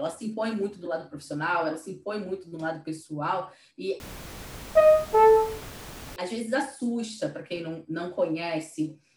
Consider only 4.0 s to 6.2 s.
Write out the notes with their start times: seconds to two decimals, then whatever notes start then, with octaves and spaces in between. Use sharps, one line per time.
4.76 D#5
5.14 A4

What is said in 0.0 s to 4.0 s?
Ela se impõe muito do lado profissional, ela se impõe muito do lado pessoal e